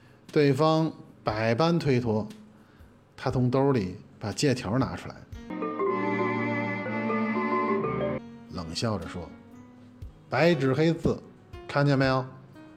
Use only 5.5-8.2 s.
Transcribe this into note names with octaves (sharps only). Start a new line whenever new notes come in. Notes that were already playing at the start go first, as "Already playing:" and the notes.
Already playing: A#2 F#3 C4 D#4
A4
G4
A#2 G3 D4 F#4
D#4
F#4
A#2 A3 D4 C5
A4
F#4
F#4
G4
D2 C3 D#3 F#3 C4 A4
D5